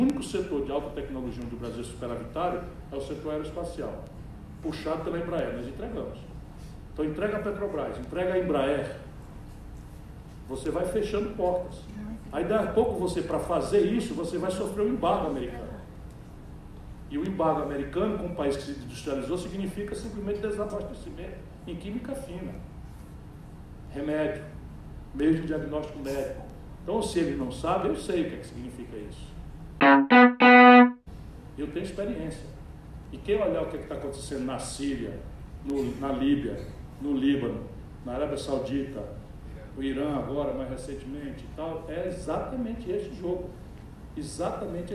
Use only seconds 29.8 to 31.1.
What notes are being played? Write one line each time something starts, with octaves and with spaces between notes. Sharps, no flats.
C#3
B3
B3